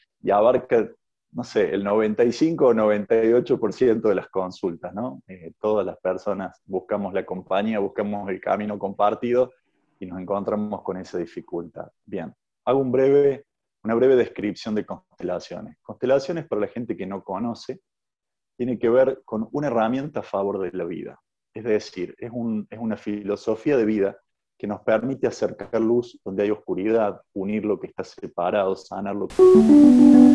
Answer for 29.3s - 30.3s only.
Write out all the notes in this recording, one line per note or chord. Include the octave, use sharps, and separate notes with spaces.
F#4
A3
D4
B3
D4
B3